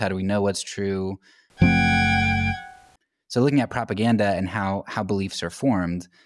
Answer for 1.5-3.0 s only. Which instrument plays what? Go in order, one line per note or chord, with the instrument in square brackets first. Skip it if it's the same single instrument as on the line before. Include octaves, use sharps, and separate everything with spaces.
[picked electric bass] F#1 A3 [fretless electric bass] F3 C4 [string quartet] F#5 G5 G#6 [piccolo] D7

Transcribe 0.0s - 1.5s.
How do we know what's true?